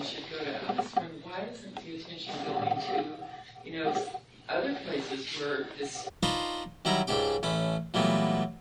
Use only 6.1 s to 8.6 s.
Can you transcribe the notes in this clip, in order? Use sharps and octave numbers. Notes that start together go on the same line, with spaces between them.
D4 D#4 F4 B4 C5 C#6
D#3 F#3 G3 E4 A#5
C#2 G#2 D4 G4 G5
A1 A3 C#4 B5
A#2 E3 F#3 G3 A3 B3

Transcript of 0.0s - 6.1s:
should go to us. And why isn't the attention going to, you know, other places where this